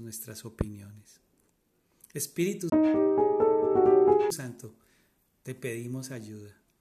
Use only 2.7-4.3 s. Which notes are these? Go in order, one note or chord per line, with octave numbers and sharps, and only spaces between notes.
D#4
G4
G#4
A4
G4
F#4
G4
G#4